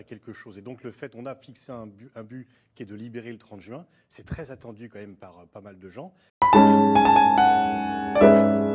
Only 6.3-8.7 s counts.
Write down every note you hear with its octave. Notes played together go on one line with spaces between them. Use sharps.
B5
G#2 G#3 C#4 A5
G#5
A5
G#5
F#5
D5
G#2 G#3 C#4 G#4 B4 E5